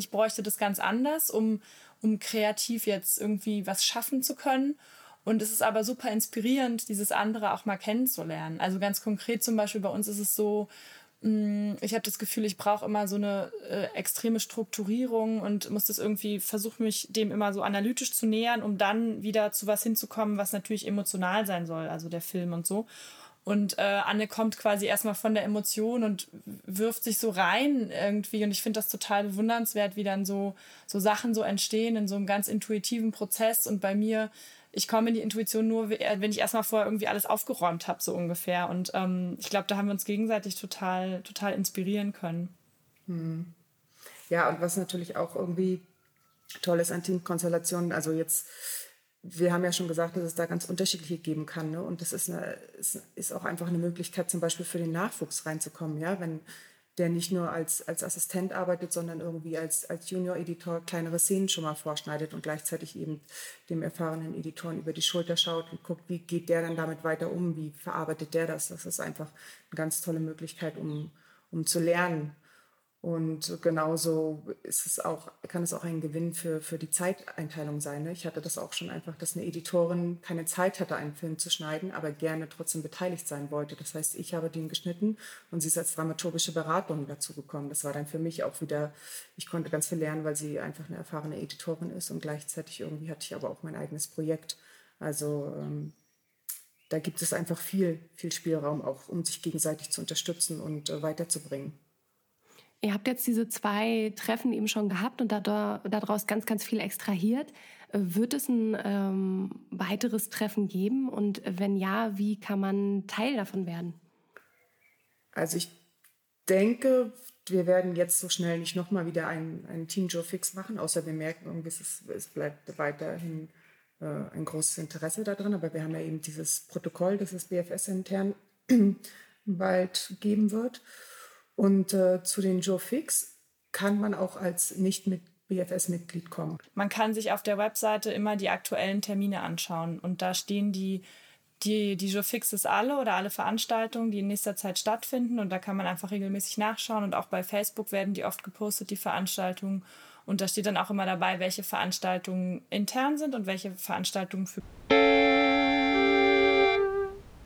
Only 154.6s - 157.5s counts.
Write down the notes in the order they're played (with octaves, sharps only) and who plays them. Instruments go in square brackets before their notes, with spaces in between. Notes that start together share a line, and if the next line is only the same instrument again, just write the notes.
[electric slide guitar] C#4 [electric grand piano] A4 [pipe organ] F5 G5
[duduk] G4